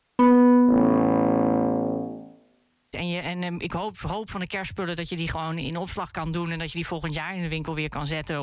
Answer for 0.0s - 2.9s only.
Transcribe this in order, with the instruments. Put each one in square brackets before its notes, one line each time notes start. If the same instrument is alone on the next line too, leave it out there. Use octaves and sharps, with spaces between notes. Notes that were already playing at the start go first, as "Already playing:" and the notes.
[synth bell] B3
[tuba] A1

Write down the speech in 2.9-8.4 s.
En, je, en ehm, ik hoop, hoop van de kerstspullen dat je die gewoon in opslag kan doen. En dat je die volgend jaar in de winkel weer kan zetten.